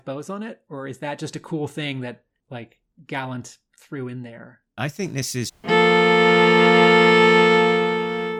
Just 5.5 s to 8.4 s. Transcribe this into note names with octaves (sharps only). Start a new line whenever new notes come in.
F3 A#3 A4